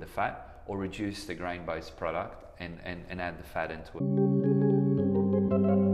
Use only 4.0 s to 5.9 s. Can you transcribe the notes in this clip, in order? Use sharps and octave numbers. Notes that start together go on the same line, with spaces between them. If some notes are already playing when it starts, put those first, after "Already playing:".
Already playing: C#3 G3 C#4
G4
C#3 G3 C#4 G#4
G#4
G4
G2 G3 C4 G#4
G4 A#4
G#4 C5
G2 G3 C4 C5 E5
E5
C#5 F5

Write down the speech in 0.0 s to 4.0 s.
the fat, or reduce the grain based product and, and, and add the fat into